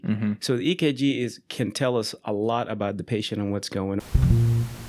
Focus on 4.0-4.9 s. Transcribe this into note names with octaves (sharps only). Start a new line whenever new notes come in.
C3
F2
A#2